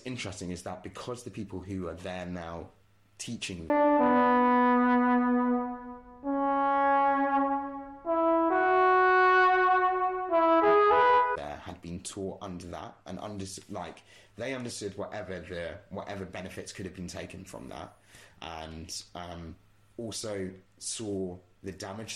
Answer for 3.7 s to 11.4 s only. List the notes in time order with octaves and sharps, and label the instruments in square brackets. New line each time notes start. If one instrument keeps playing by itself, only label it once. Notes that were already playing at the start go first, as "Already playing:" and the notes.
Already playing: [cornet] D4
B3
C#4
E4
F#4
E4
G#4
B4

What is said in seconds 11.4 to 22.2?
there had been taught under that and under like they understood whatever the whatever benefits could have been taken from that and um, also saw the damage